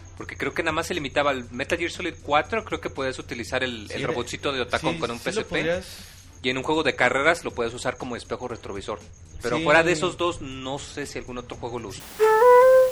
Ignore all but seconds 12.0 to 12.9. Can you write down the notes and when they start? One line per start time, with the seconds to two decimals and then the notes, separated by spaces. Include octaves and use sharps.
12.20 A4
12.41 B4
12.62 C5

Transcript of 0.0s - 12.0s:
Porque creo que nada más se limitaba al Metal Gear Solid 4, creo que puedes utilizar el, Sí, el robotcito de Otacon sí, con un sí PSP. Y en un juego de carreras lo puedes usar como espejo retrovisor. Pero Sí. fuera de esos dos, no sé si algún otro juego lo usó.